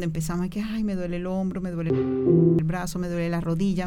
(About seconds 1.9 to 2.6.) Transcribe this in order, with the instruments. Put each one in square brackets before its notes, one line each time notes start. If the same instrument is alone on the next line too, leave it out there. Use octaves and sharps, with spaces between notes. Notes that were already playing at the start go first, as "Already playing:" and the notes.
Already playing: [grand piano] C3 G4
E3 F4
E4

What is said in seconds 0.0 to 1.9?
empezamos a que, ay, me duele el hombro, me duele